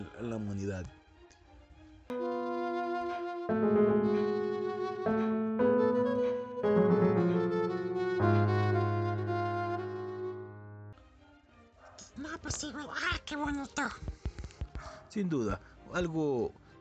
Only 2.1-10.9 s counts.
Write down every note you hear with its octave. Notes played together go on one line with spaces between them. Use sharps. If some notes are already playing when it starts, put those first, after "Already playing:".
Already playing: B3
F4
A3 F#4
G#3
G#3
G#3
F#4
A3
B3 G#4
A4
B4
C#5
B4
B4
G#3 C#5
F#3
F#3 A4
F#3
F3 F#4
A4
A4
F#4
F#4
G#2 F4
F#4
F4
F#4
F4
F#4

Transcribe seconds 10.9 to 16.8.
No, pues sí, güey. ¡Ah, qué bonito! Sin duda, algo